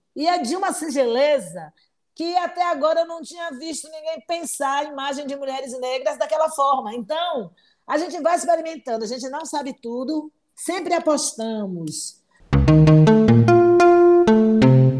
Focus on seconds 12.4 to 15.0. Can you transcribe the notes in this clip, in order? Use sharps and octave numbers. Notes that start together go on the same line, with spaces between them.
C#2
D#3
D#3
A3
A#2
F4
F4
A3
C3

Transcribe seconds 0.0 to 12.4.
E é de uma singeleza que até agora eu não tinha visto ninguém pensar a imagem de mulheres negras daquela forma. Então, a gente vai experimentando, a gente não sabe tudo, sempre apostamos